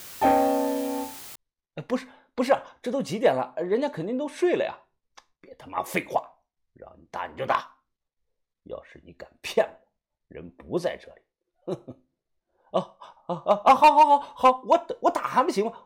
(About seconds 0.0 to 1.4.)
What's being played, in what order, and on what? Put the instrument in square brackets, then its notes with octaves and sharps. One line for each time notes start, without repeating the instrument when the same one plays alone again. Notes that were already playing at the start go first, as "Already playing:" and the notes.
[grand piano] B3 C#4 D#5 G5 A5